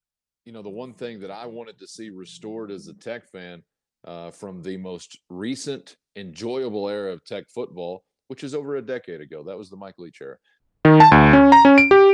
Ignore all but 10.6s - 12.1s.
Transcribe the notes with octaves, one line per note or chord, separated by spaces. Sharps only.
D#3
A5
D2
C#4
A#5
C#4
D7
G4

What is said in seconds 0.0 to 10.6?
you know, the one thing that I wanted to see restored as a Tech fan uh, from the most recent enjoyable era of Tech football, which is over a decade ago, that was the Mike Leach era.